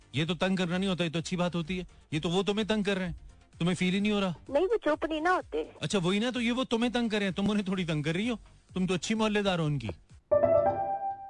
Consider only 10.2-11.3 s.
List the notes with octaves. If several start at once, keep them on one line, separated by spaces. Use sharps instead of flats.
D5
E5
D5
G5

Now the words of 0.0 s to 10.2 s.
ये तो तंग करना नहीं होता ये तो अच्छी बात होती है। ये तो वो तुम्हें तंग कर रहे हैं। तुम्हें फील ही नहीं हो रहा। नहीं वो चुप नहीं ना होते। अच्छा वही ना तो ये वो तुम्हें तंग कर रहे हैं। तुम उन्हें थोड़ी तंग कर रही हो। तुम तो अच्छी मोहल्लेदार हो उनकी।